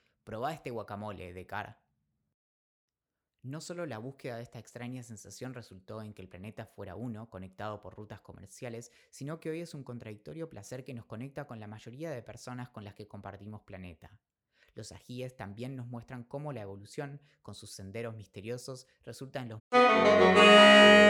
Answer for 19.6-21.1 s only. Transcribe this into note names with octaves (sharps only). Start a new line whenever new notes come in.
C#3 B3
F#2 A3
G#3
F#2 F#3
F#3 G#3
C#3
F#2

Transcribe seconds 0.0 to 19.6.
Probá este guacamole de cara. No solo la búsqueda de esta extraña sensación resultó en que el planeta fuera uno, conectado por rutas comerciales, sino que hoy es un contradictorio placer que nos conecta con la mayoría de personas con las que compartimos planeta. Los ajíes también nos muestran cómo la evolución, con sus senderos misteriosos, resulta en los